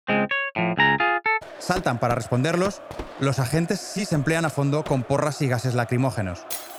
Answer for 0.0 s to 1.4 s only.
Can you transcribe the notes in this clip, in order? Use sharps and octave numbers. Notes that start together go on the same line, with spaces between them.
C#2 G#3 C4
C#5
A2 F3
C#2 G#4 A#5
F4 G#4
A4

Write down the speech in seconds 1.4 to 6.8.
saltan para responderlos, los agentes sí se emplean a fondo con porras y gases lacrimógenos.